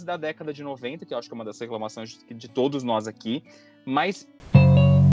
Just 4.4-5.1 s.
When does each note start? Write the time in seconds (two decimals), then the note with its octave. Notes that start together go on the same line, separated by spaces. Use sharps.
4.54 F#2 C#3 C5
4.77 C#5